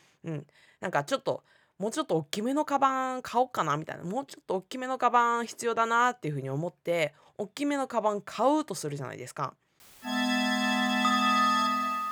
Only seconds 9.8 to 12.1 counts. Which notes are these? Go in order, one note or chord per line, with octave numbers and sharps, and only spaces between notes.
G#3 B3 E5 A5 G#6
D#6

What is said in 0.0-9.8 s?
うん、なんかちょっともうちょっと大きめのカバン買おうかなみたいなもうちょっと大きめのカバン必要だなっていうふうに思って大きめのカバン買うとするじゃないですか。